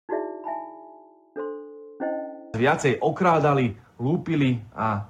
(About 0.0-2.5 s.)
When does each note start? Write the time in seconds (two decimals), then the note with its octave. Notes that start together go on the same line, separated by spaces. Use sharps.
0.09 D#4 E4 F#4 G#4 D5 E5
0.44 E5 G#5 A5 B5
1.36 D4 A4 C5 C6
2.00 C#4 D4 E4 C5 D#5 G5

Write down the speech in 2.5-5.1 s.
viacej okrádali, lúpili a